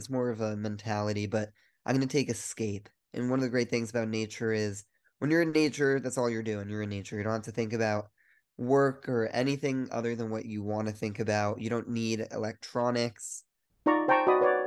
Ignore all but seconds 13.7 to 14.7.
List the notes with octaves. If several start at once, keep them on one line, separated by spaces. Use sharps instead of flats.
D#4 F4 D5 A#5 C#6
C5 G5 A5 A#5 C#6
F#4 D5 D#5 B5 D#6
B4 C#5 D5 F#5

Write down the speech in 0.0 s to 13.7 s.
It's more of a mentality, but I'm gonna take escape. And one of the great things about nature is when you're in nature, that's all you're doing. You're in nature. You don't have to think about work or anything other than what you want to think about. You don't need electronics.